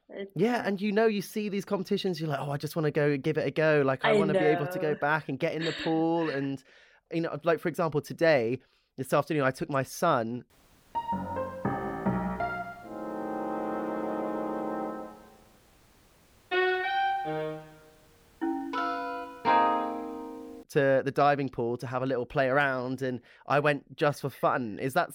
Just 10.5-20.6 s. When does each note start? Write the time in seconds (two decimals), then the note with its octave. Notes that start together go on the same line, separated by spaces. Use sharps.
10.95 A#5
11.12 F#1
11.36 C5
11.65 A1
12.06 B1
12.40 F5
12.83 A2 D#3 F#3 G#3 C4
16.52 F#4
16.84 G5
17.25 D#3
18.41 C#4 E4
18.73 B4 F5 B5 E6
19.45 A#3 C4 D#4 G#4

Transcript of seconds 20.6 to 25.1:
to the diving pool to have a little play around and I went just for fun. Is that